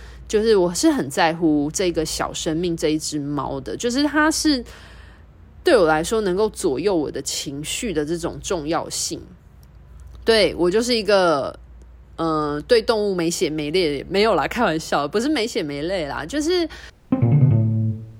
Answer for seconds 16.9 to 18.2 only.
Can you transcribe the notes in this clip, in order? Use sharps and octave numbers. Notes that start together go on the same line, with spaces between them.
C4
A#2
D3
B2
A2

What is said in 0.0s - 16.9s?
就是我是很在乎这个小生命这一只猫的，就是它是对我来说能够左右我的情绪的这种重要性。对，我就是一个嗯，对动物没血没泪，没有啦，开玩笑，不是没血没泪啦，就是。